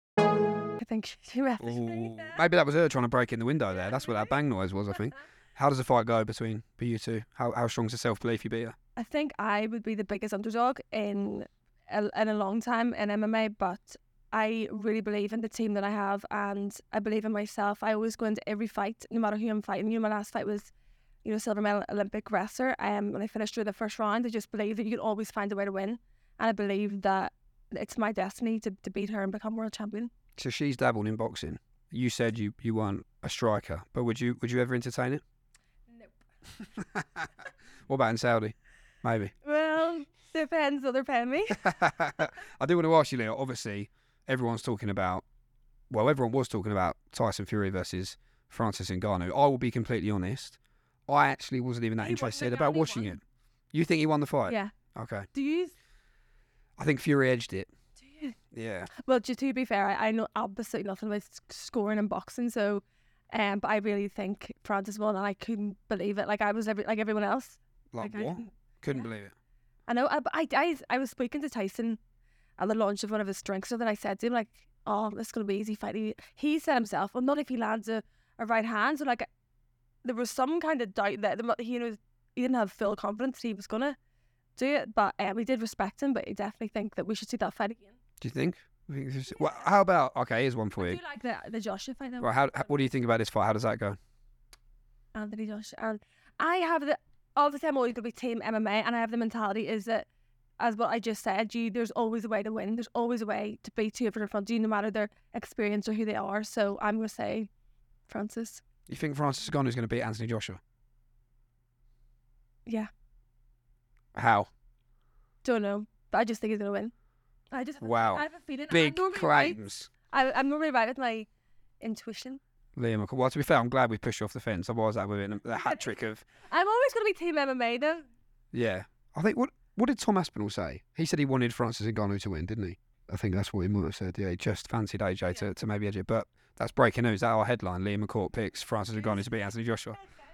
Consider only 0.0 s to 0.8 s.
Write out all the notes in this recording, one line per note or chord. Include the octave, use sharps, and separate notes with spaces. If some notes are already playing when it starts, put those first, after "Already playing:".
A2 E3 G#3 G#4